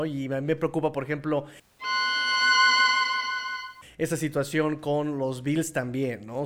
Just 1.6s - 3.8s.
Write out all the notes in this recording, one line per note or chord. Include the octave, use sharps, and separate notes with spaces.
C6 F#6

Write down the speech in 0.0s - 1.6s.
Y a mí me preocupa, por ejemplo,